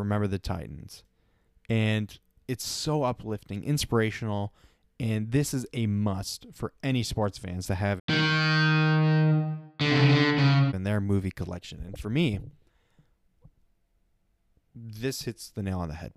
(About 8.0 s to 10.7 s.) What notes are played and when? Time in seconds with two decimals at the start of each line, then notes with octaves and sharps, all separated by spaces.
8.09 D#3
9.81 D3
9.91 C3
10.00 C#3
10.09 D3
10.38 C#3